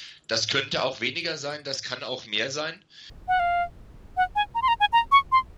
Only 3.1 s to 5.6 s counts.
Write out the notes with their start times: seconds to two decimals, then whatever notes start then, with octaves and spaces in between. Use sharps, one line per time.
3.28 F#5
3.40 F5
4.17 F#5
4.36 G#5
4.55 A#5
4.62 C6
4.68 A#5
4.80 G#5
4.93 A#5
5.12 C#6
5.32 C6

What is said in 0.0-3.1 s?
Das könnte auch weniger sein, das kann auch mehr sein